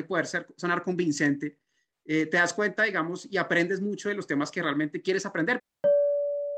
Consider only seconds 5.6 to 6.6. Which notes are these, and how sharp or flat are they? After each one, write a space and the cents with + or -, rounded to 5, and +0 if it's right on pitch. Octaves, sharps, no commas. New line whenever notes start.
D5 -35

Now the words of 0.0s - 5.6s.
poder ser, sonar convincente, eh, te das cuenta, digamos, y aprendes mucho de los temas que realmente quieres aprender,